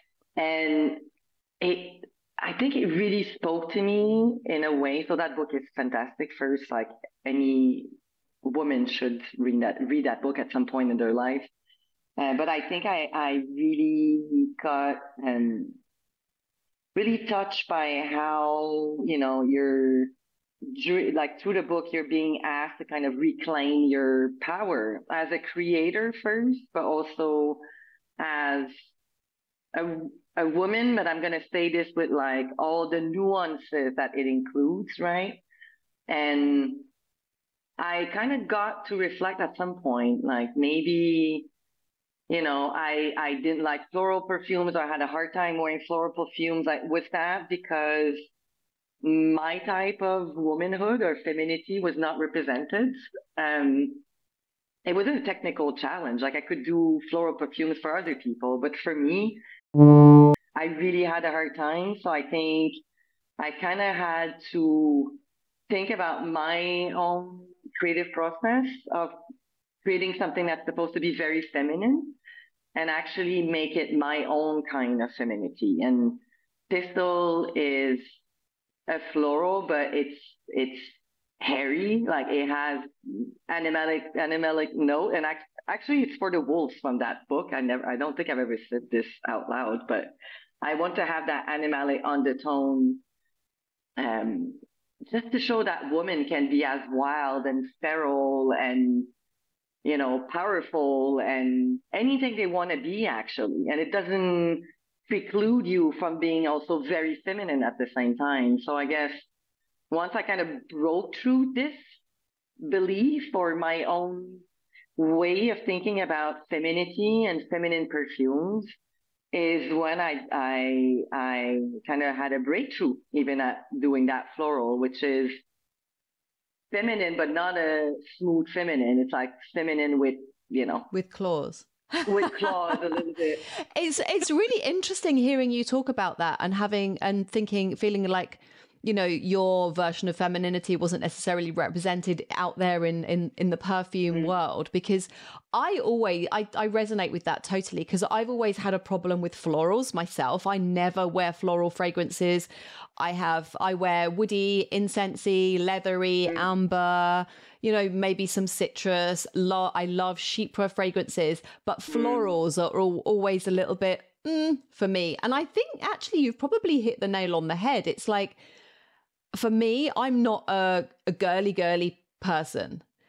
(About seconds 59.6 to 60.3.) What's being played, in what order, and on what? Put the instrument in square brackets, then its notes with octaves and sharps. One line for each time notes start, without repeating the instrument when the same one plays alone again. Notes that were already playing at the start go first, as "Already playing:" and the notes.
[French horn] D3